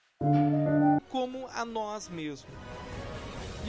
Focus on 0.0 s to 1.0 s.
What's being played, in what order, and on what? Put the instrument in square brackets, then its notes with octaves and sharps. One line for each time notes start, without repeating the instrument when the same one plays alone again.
[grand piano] D3 [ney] F5
[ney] D#5
[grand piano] D4
[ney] G5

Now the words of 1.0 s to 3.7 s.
como a nós mesmos. E